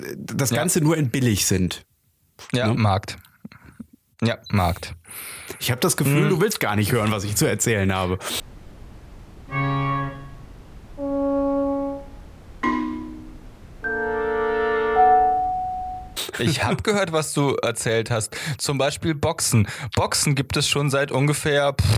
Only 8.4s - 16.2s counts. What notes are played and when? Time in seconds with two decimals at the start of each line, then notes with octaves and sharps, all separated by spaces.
9.51 C#3 G4 C#5
10.99 C#4
12.63 B3 D#4 F4 B5
13.84 A#3 D4 A4 G6
14.96 F#5